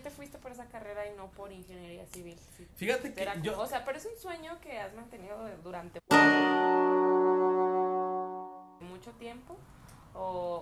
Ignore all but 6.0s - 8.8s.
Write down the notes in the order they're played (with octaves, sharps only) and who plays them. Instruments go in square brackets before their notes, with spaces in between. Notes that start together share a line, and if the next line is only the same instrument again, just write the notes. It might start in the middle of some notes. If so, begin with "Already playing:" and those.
[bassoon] F#3 [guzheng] D4 A#4 D#5 [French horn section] F#4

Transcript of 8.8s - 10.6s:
mucho tiempo. O,